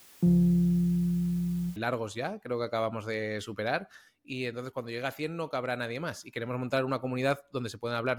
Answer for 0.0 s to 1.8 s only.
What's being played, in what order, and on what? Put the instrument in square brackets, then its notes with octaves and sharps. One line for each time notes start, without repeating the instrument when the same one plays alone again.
[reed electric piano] C#2 F3